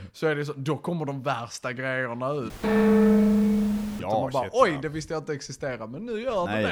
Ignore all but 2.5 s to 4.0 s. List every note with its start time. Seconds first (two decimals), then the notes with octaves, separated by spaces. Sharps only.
2.64 G#3 A#3 A4 A#4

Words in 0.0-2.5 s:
så är det så, då kommer de värsta grejerna ut.